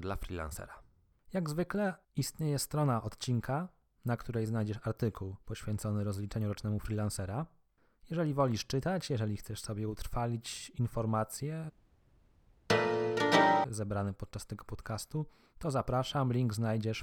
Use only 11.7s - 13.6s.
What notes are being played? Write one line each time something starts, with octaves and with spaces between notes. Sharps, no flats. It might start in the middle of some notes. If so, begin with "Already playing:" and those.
A#2 A3 A#3 B4 D#5 F5
D4 A#4
G3 C#4 D#4 E4 G4 A#4